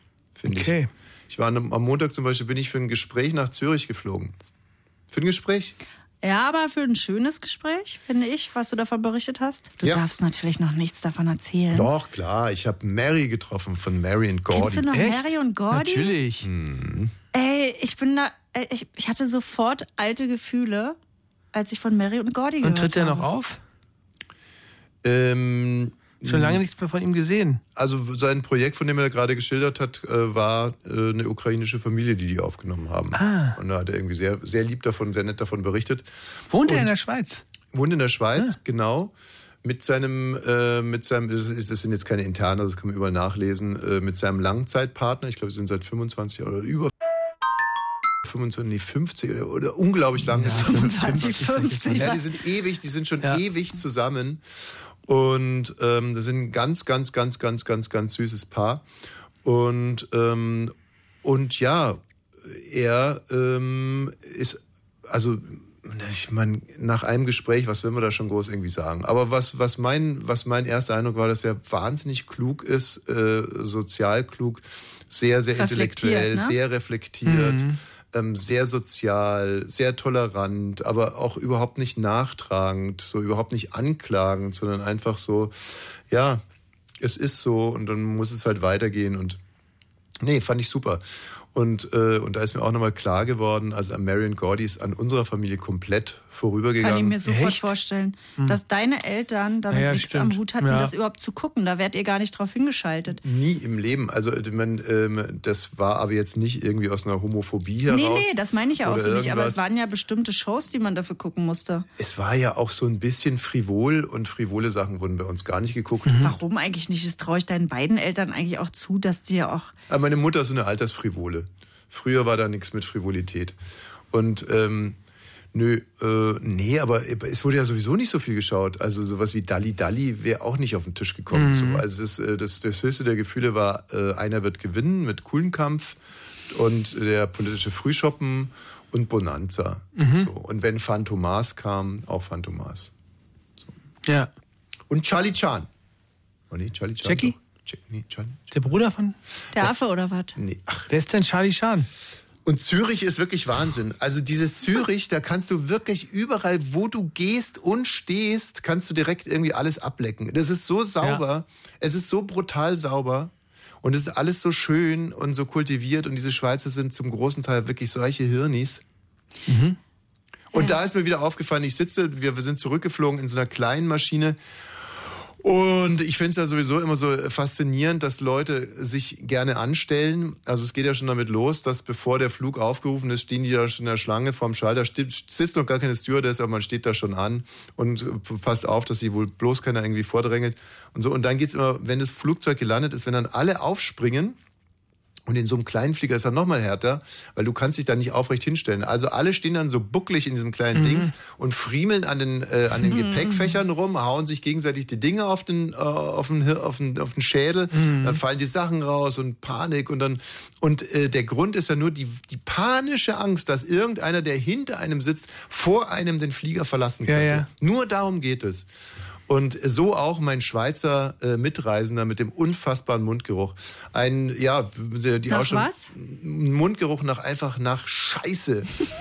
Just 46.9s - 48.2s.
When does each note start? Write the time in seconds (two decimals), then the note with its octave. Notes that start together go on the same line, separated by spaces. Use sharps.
47.01 E5
47.42 A#5 C6 D#6 G6
47.59 A6
47.76 C#6
48.03 E6 C7